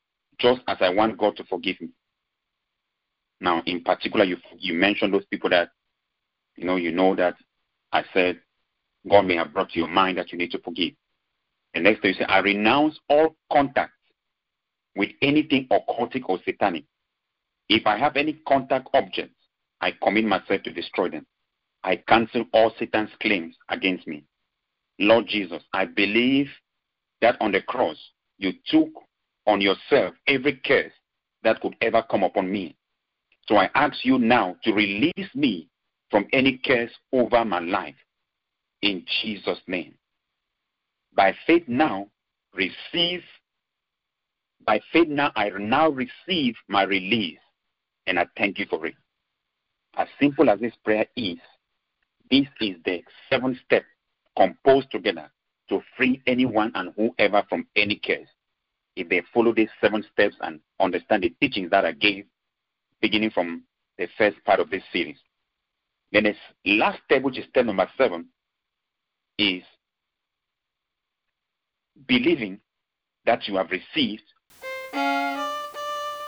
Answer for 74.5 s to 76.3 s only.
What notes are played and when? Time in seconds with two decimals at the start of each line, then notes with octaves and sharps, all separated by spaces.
74.63 C5
74.94 C#4 F5
75.38 D5
75.75 D5